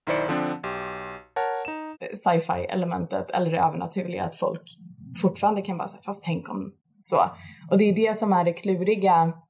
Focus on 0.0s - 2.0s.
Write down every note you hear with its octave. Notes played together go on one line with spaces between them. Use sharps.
B1 D#3 E4 C5 D5 C#7
D3 F3 C4 D4
B1 G4
A#4 C#5 F#5 A5
D#4 E7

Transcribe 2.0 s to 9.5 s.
sci-fi elementet eller det övernaturliga, att folk fortfarande kan bara säga, fast tänk om så. Och det är det som är det kluriga,